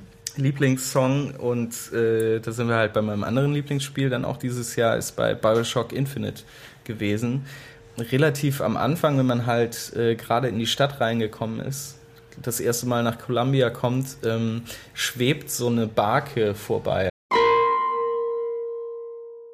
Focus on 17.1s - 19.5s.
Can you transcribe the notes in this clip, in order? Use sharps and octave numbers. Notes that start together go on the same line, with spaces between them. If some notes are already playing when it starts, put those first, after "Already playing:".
A#4 B5 C6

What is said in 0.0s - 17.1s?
Lieblingssong, und äh, da sind wir halt bei meinem anderen Lieblingsspiel dann auch dieses Jahr, ist bei Bioshock Infinite gewesen. Relativ am Anfang, wenn man halt äh, gerade in die Stadt reingekommen ist, das erste Mal nach Columbia kommt, ähm, schwebt so eine Barke vorbei.